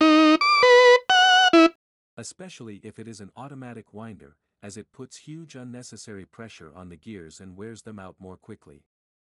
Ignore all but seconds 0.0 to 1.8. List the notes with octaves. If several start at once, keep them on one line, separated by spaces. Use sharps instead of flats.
D#4
D6
B4
F#5
E4